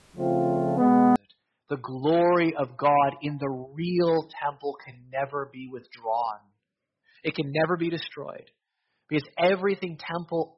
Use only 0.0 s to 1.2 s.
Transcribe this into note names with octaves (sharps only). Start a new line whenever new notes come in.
C#3 F3 A3 C4 F4
B2 G#3 B3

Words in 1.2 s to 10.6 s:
it the glory of God in the real temple can never be withdrawn. It can never be destroyed. Because everything temple